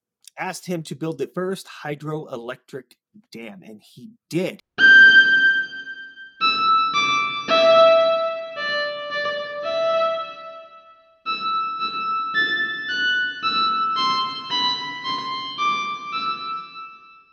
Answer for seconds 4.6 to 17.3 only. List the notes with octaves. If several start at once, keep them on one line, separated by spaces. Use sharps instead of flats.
G6
E6
D6
E5
D5
D5
E5
E6
E6
A6
F#6
E6
C6
B5
C6
D6
E6